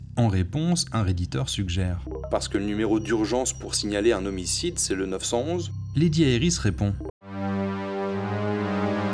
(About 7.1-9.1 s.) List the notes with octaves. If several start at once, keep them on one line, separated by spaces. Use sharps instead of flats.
G2 G3
G#2 G#3
G2 G3